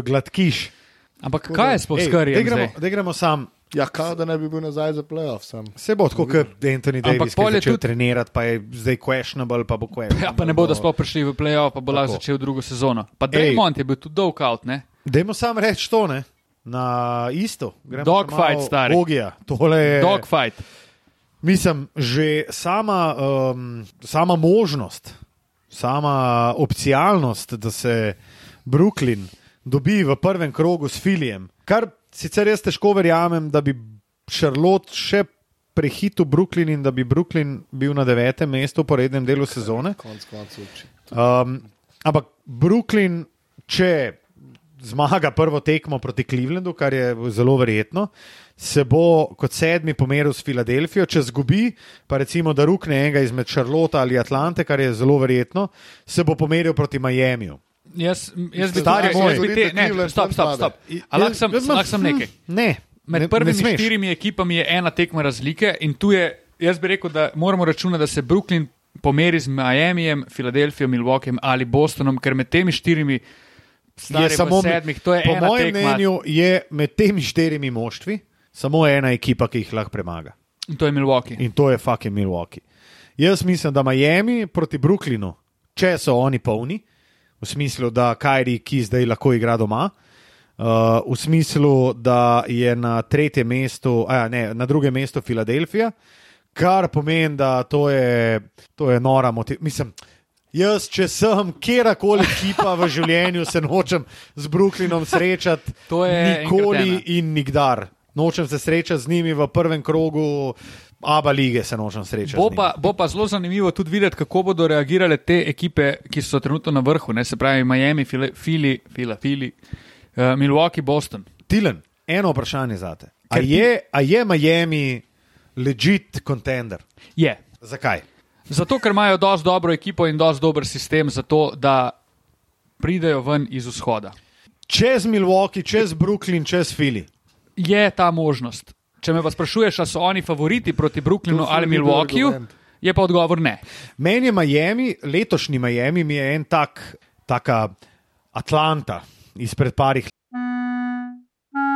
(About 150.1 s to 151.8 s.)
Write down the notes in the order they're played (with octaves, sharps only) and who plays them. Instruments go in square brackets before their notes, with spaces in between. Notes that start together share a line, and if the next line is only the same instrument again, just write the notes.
[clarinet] B3
C#4